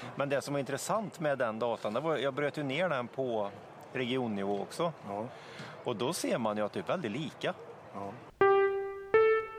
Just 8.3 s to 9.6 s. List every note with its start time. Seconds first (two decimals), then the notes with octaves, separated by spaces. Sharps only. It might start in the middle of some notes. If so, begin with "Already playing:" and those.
8.41 G4
9.14 A4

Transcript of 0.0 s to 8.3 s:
Men det som var intressant med den datan, det var, jag bröt ju ner den på regionnivå också. Och då ser man ju att det är väldigt lika.